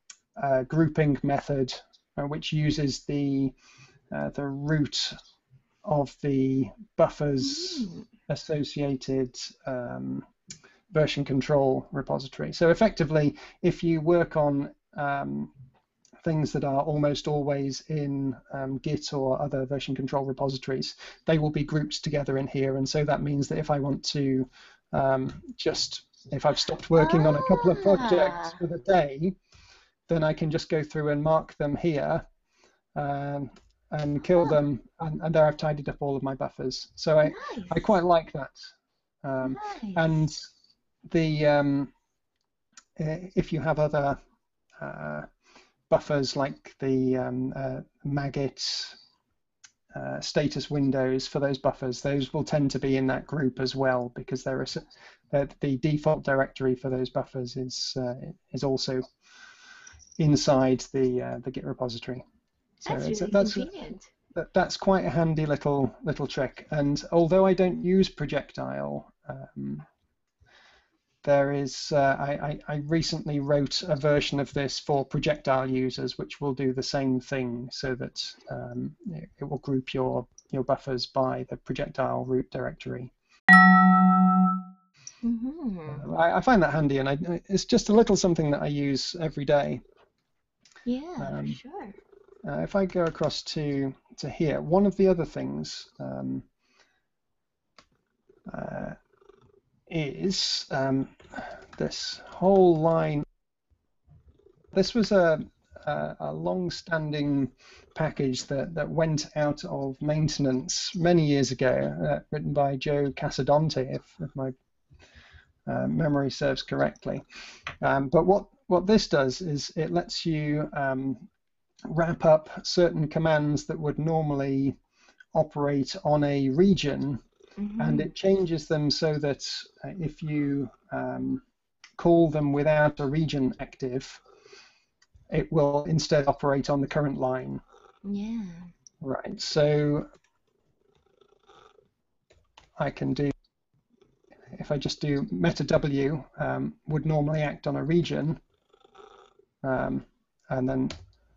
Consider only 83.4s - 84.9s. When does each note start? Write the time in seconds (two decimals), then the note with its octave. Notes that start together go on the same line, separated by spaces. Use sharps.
83.49 F#3 E6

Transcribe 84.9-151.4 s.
hmm I, I find that handy, and I, it's just a little something that I use every day. Yeah, um, sure. Uh, if I go across to, to here, one of the other things um, uh, is um, this whole line. This was a, a, a long-standing package that, that went out of maintenance many years ago, uh, written by Joe Casadonte, if, if my uh, memory serves correctly. Um, but what, what this does is it lets you um, wrap up certain commands that would normally operate on a region, Mhm. and it changes them so that uh, if you um, call them without a region active, it will instead operate on the current line. yeah. Right. So I can do if I just do meta w um, would normally act on a region, um, and then